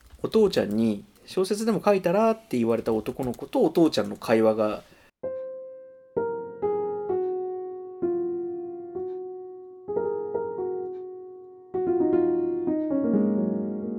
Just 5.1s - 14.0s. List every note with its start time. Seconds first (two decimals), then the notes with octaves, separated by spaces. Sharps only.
5.23 C5
6.17 A#4
6.62 G#4
7.09 F#4
8.02 F4
8.95 F#4
9.88 G#4
9.96 A#4
10.04 G#4
10.34 A#4
10.58 F#4
11.74 F#4
11.87 F4
12.00 D#4
12.13 F4
12.67 D#4
12.90 C#4
13.04 A#3
13.13 G#3
13.37 F#3
13.83 A#3